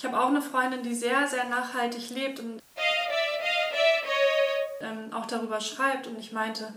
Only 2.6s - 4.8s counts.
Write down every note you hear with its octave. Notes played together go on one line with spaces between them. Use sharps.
D#5 F5
D5 E5
D#5 F5
D5 E5
C#5 D#5